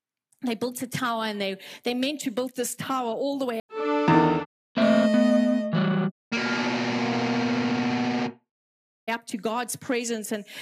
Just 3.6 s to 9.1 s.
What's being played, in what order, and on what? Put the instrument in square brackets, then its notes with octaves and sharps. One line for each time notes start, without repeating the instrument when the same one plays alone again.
[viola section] D4 A4
[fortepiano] E2 D#3
[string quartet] A3 D#5 [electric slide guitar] A#3 C4 E5
[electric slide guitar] B3
E3 F#3 G3
[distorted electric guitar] B2 A#3